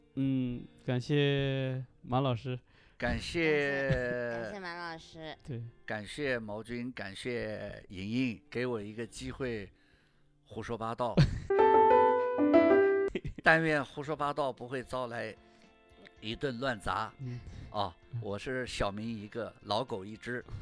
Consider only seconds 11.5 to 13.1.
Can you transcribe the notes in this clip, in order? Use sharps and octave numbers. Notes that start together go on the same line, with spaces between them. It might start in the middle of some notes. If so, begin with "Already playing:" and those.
Already playing: G4
A4
A4
B4
D4
E4
G4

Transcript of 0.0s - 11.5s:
嗯，感谢马老师，感谢感谢谢马老师，对，感谢毛军，感谢莹莹给我一个机会胡说八道，